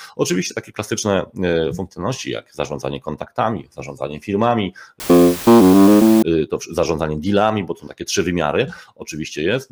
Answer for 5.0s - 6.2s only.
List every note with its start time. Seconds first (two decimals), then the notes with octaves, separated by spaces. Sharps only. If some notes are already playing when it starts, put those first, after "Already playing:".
5.09 F2
5.46 A#2
5.61 F#2
5.74 G2
5.87 G#2
6.01 A2